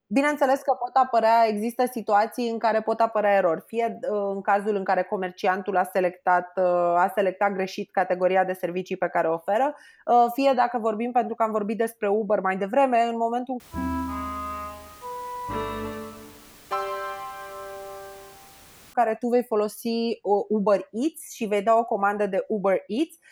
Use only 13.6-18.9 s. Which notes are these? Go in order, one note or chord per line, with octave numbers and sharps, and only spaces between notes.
D#2 F#3 C4 E4
G#3
B4
G1 A3 D4
G4 D5 G5 C6 E6